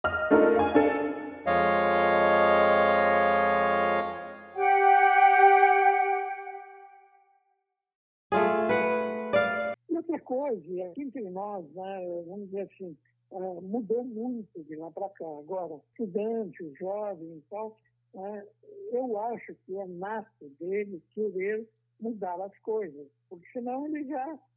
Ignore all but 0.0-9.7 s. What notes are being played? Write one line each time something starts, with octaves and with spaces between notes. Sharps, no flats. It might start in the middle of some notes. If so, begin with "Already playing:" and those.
D#5 F6
A3 D4 D#4 F4 A4 A#4
F5 G#5
D4 A4
F2 F3 G#3 C#5 D#5 F5
G4 F#5 G5
A3 F4 G#4
B4 F#5
D5 F5